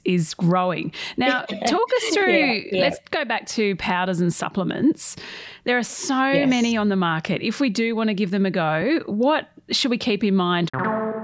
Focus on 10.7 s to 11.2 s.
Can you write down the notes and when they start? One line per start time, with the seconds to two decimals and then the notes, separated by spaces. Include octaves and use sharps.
10.73 C3
10.79 F#3
10.84 A3